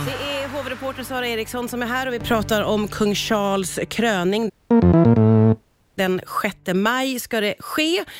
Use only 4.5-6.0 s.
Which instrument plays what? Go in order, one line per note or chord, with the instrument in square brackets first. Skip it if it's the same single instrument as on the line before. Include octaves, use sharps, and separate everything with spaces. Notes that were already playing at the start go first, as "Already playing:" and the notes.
[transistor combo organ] A#3
F2
E3
A#2
A2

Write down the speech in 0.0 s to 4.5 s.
Det är hovreporter Sara Eriksson som är här och vi pratar om kung Charles kröning.